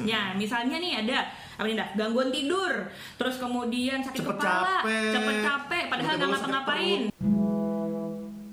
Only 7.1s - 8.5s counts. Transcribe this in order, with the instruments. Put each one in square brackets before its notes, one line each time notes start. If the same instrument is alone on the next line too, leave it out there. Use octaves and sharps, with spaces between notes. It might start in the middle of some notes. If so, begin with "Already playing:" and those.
[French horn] E3 [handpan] F#3 G#3